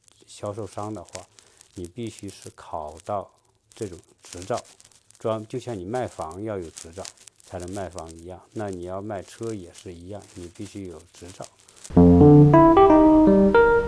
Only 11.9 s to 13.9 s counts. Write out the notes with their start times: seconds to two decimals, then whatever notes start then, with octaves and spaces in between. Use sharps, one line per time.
11.97 F2
12.21 D3
12.54 E4
12.77 G4
12.90 D#4
13.27 G3
13.55 A#4